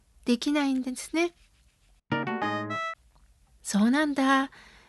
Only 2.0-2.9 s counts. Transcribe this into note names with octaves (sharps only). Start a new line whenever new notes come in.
C#3 A#3 D#4 A#4 D5
G3 A3 A#3 F#4
A2 G#3 D#4 D#5 G#5
E5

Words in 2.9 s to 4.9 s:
そうなんだ。